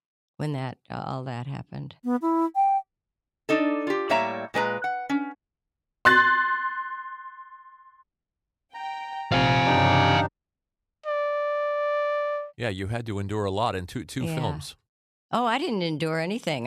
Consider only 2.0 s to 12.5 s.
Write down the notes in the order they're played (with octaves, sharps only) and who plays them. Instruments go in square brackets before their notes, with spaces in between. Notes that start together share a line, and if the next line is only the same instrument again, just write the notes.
[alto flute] B3
E4
G5
[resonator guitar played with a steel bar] D4 D#4 A4
F4 G4
A2 G3 A#3 C#5 E5 A#5
A#2 G#3 B4 A#5
F#5
C#4
[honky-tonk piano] C6 F#6 A6
[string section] G5 [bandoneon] A#5
[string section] A#1 [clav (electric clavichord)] C3 F3 [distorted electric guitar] F5 G#5
[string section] G2 C#3 E3 [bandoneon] D4 D#4 G4
[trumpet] D5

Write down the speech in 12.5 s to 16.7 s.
Yeah, you had to endure a lot in two two yeah. films. Oh, I didn't endure anything.